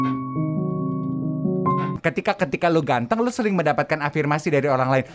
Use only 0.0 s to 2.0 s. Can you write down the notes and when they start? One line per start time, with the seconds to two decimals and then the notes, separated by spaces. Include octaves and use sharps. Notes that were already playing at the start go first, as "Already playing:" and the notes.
Already playing: C3 C#6
0.14 C3
0.36 D#3
0.57 F#3
0.79 C3
1.01 C3
1.22 D#3
1.44 F#3
1.66 C#3 C6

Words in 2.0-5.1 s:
Ketika ketika lu ganteng, lu sering mendapatkan afirmasi dari orang lain.